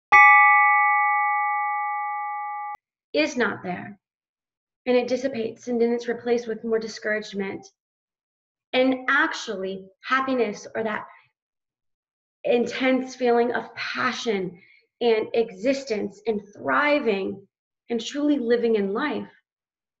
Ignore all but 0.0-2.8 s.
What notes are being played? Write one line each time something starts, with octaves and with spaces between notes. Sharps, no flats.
G#5 D6 B6 C#7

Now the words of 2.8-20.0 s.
is not there. And it dissipates and then it's replaced with more discouragement. And actually, happiness or that intense feeling of passion and existence and thriving and truly living in life